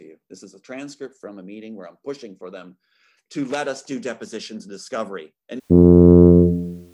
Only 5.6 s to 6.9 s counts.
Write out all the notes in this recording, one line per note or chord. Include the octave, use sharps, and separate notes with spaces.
F2